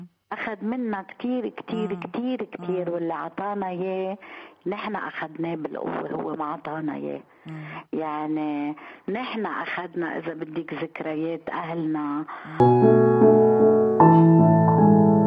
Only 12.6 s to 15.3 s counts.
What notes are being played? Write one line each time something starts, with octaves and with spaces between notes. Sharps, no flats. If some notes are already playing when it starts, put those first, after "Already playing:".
Already playing: B2 G#5
A3
A3
A3
E3 A5
A2
A5
G#3 G#5